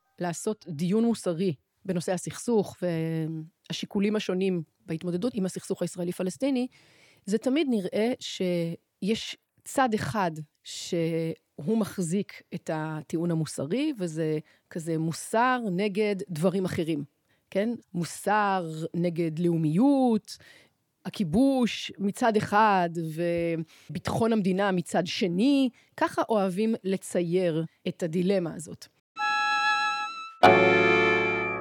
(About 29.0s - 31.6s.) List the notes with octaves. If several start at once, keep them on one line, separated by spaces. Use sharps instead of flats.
G#5 E6
A1 F#3 A3 C#4 F4 F#4 A4 D7